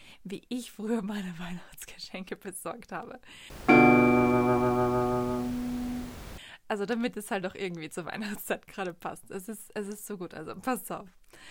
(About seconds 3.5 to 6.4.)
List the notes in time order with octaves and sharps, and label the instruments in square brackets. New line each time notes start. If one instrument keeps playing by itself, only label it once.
[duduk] B2 [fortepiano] D3 F4 [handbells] B3 D7